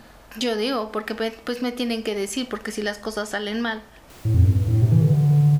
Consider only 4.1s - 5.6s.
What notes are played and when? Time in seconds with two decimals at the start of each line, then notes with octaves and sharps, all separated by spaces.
4.25 A2
4.34 F2
4.44 G2
4.68 A2
4.82 C3
4.92 E3
5.02 D3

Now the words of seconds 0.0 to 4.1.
Yo digo, porque pues me tienen que decir, porque si las cosas salen mal,